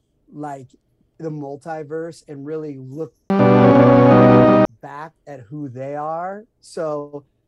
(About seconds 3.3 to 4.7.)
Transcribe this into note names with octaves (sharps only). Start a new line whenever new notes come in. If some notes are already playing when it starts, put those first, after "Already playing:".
Already playing: G3
B2 D4
C#4
B2 D4
C#4
G3 D#4
G3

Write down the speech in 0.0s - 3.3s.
like the multiverse and really look